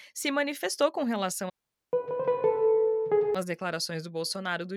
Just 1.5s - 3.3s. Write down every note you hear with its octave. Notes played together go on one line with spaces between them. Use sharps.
B4
B4
C5
B4
A4
G#4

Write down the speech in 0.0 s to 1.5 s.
se manifestou com relação